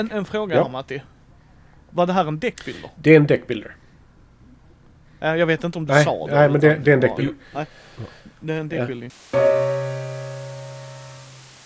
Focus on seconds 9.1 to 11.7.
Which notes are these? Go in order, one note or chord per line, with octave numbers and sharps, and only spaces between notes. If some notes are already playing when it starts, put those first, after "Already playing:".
C3 C#5 D#5